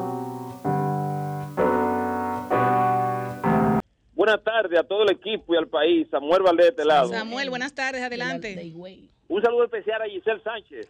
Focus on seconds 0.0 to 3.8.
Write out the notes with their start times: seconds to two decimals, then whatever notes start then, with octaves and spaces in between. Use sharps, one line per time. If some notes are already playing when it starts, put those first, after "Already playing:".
Already playing: B2 F#3 C4 G4
0.65 G2 D3 G3
1.57 F#2 F#3 B3 D4 A4
2.50 B2 G3 B3 D4 F#4
3.44 E1 D2 C3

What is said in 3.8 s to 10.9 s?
Buenas tardes a todo el equipo y al país. Samuel Valdés de este lado. Samuel, buenas tardes, adelante. Un saludo especial a Giselle Sánchez.